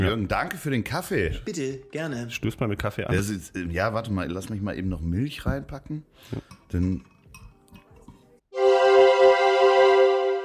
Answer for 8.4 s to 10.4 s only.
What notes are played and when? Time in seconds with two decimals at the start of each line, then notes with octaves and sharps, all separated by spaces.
8.51 G4 C5 F5 B5